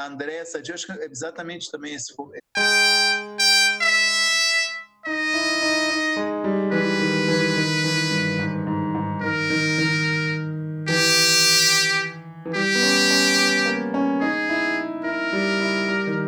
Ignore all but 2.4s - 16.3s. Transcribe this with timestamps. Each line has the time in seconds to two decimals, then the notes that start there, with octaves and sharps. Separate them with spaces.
2.56 G#3 G5
3.39 G5
3.82 E5
5.06 D#4 D#5
5.34 E4
5.62 D#4
5.90 D#4
6.16 G#3
6.44 G3
6.72 E3 B4
7.00 D#3
7.28 E3
7.56 D#3
7.84 E3
8.11 G2
8.38 G#2
8.67 G#2
8.94 G#2
9.22 D#3 A#4
9.50 D#3
9.78 D#3
10.89 E3 G4
12.45 E3
12.55 G3 G4
12.75 B3
12.83 C#4
13.11 C#4
13.38 B3
13.66 A#3
13.94 C#4
14.21 D#4 G#4
14.49 E4
15.04 E4 A#4
15.33 G3
15.61 E4
15.88 G3
16.07 D#3